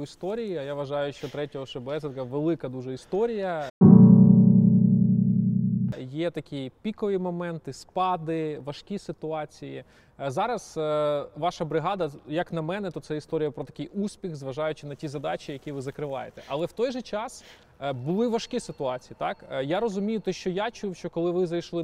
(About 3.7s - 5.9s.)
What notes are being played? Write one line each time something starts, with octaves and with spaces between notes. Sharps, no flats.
G2 B2 D#3 F#3 G3 A3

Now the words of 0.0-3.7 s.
історії, я вважаю, що третього ШБ це така велика дуже історія.